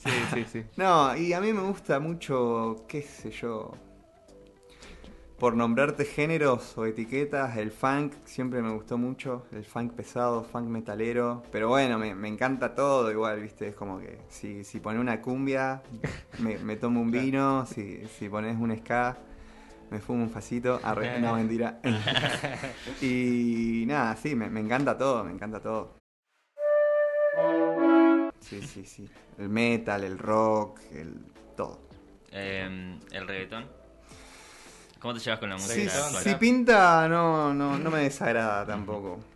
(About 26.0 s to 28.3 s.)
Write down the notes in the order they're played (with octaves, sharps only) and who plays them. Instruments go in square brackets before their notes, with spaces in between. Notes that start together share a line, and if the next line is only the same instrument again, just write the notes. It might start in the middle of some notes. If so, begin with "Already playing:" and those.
[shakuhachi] D5
[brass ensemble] E3
C#4 E4